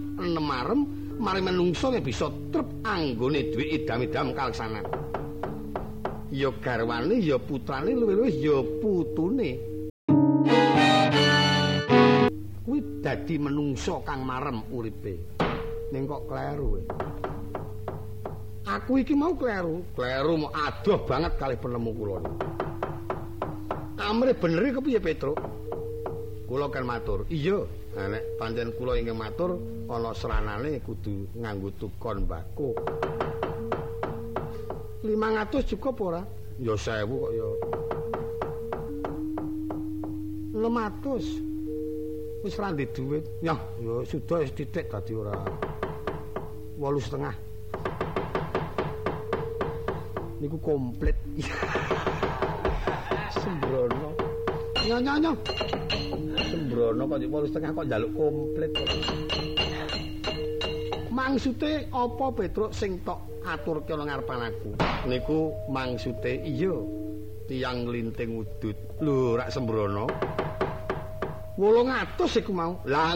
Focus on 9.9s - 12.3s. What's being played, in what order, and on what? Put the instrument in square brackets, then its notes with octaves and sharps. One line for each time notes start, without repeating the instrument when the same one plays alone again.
[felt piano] C#3 D4 D#4
[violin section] A#3 G#4 B4
[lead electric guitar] B2 D3 [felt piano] D4 [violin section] D#5 G5
[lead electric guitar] F#2 C#3 [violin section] A4 D5 F#6
[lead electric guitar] G2 C#3 [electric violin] B3 G#4 [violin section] F#4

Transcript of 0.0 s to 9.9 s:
enem arem mari menungso nek bisa trep anggone duwe idam-idam kaleksanan. Ya garwane ya putrane luwih-luwih ya putune.